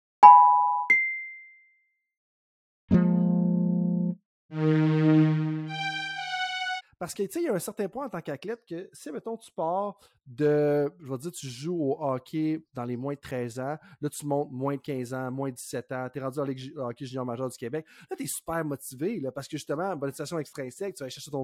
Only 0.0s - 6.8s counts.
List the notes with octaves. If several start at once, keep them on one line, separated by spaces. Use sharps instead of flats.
G#5 B5
C7
F3 F#3 G#3 A#3
D#3
G5
F#5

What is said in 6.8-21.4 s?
Parce que, tu sais, il y a un certain point en tant qu'athlète que si, mettons, tu pars de, je vais dire, tu joues au hockey dans les moins de 13 ans, là, tu montes moins de 15 ans, moins de 17 ans, t'es rendu dans le hockey junior majeur du Québec. Là, t'es super motivé, là, parce que justement, motivation extrinsèque, tu vas aller chercher ton